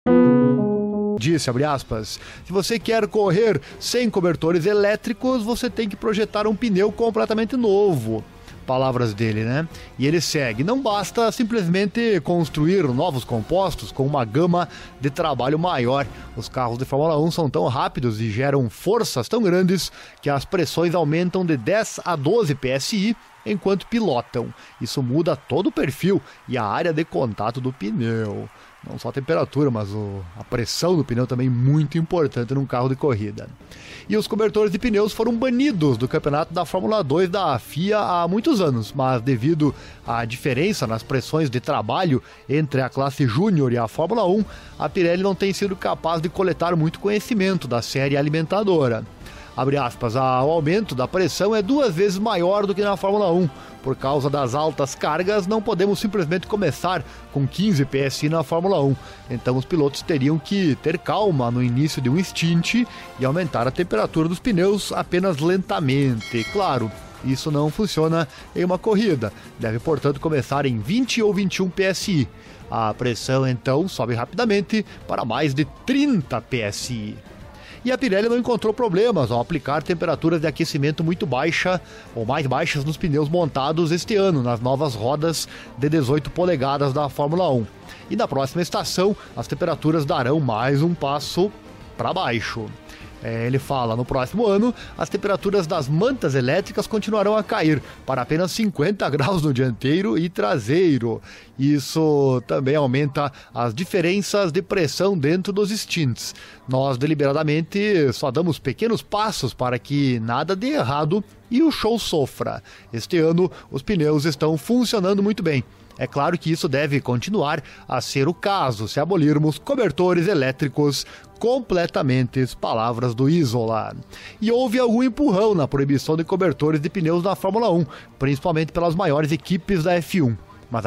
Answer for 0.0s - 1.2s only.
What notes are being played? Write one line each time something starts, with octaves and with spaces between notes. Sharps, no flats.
F3 B3
C#3
C#3
G#3
G#3
G#3